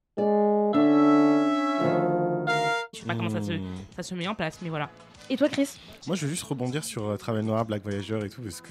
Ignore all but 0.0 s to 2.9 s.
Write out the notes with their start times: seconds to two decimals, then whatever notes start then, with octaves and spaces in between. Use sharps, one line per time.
0.18 G#3 D5
0.74 D3 C#4 D4 E5
1.80 D2 D#3 F3
2.47 A#4 F5